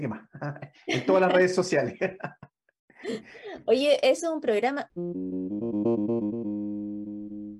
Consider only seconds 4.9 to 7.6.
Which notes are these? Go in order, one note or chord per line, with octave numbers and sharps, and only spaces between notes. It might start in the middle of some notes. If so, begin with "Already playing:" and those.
F3
F#2
F#2
G#2
A#2
G#2
A#2
G#2
A#2
G#2
A#2
G#2
G#2
G#2